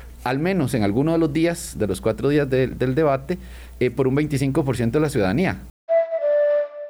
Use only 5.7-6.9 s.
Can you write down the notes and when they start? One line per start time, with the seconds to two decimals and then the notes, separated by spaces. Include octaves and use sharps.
5.89 E5
6.11 E5
6.21 D5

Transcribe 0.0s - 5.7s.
al menos en alguno de los días, de los cuatro días del debate, eh, por un 25% de la ciudadanía.